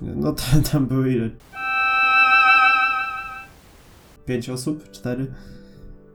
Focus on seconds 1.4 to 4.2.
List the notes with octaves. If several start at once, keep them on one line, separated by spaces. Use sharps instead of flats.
G5 E6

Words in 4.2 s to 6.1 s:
Pięć osób? Cztery?